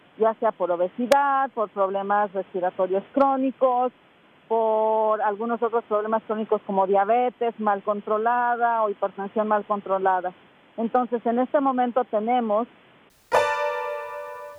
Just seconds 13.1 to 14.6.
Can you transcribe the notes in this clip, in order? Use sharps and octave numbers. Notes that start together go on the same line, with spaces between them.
A#4 B4 D5 A5